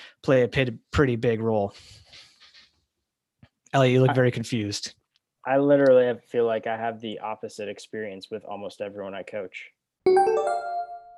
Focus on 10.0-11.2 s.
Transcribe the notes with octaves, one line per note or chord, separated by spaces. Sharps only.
F#4
G5
A4
D5
F5